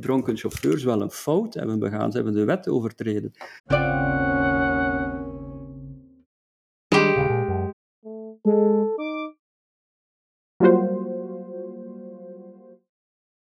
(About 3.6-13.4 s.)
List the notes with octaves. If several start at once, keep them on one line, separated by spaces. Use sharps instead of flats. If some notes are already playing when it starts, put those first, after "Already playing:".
G#1 D#2 C#3 C4 C#4 F4 D5 F#5
D#3 G3 G#3 D4 G4
D#1 C#3
A#2
F#2
A3
G#3 A4
D#4 D6
F#3 G3 A#3 F4 F#4 C5